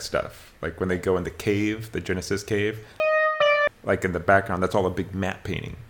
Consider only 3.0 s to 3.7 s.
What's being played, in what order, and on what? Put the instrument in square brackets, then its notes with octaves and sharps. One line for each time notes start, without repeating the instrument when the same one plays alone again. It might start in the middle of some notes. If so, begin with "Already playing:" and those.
Already playing: [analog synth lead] D#5
D5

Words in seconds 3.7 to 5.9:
like in the background, that's all a big matte painting.